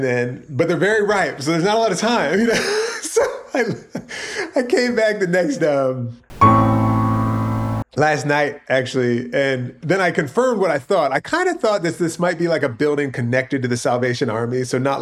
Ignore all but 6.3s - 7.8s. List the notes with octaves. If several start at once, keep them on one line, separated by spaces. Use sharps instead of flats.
A1 A2 A3 C4 C#6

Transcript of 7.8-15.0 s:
last night actually and then i confirmed what i thought. I kind of thought that this might be like a building connected to the salvation army so not